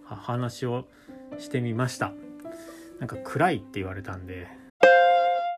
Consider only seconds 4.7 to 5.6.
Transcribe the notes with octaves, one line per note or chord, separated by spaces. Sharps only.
C5 F5